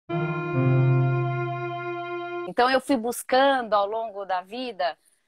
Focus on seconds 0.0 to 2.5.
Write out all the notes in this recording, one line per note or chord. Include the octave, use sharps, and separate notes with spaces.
D#3 F4
C3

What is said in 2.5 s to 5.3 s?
Então eu fui buscando ao longo da vida